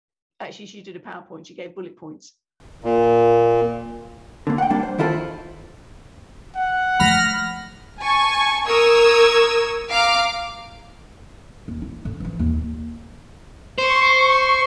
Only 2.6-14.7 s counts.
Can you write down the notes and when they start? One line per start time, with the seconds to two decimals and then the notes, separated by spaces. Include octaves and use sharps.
2.84 A#2
4.47 D3 A#3
4.58 F#5 G5
4.70 G3 A#3 D4
4.83 C5
4.98 D#3 E4 F4 A4 B4 C5
6.56 F#5
7.00 F3 A3 B5 F6 A#6
8.00 G#5 A5 C#6
8.66 A#4 C#6 D#6 E6 G#6
9.90 F5 A#5 D6 F6
11.68 D#2
11.82 E4
12.05 D3
12.20 E3 F3
12.39 D#2
13.78 C5 C#6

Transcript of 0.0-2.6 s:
Actually, she did a PowerPoint, she gave bullet points,